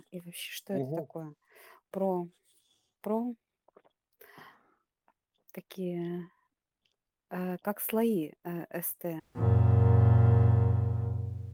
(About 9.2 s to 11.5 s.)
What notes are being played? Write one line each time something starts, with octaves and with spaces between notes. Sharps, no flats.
F#2 A#2